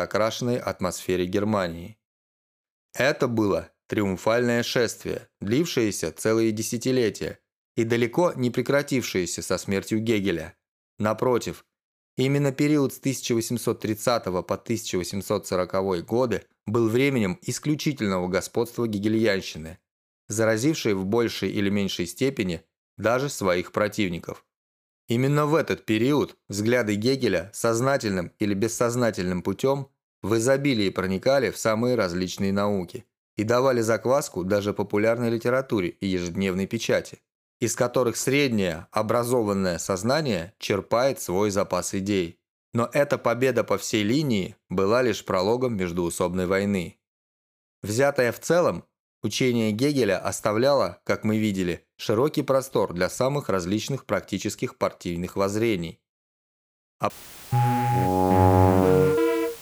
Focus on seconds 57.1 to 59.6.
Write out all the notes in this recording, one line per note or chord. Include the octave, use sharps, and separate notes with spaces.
B2 G#5
F#2
G2
D3 A#4
E4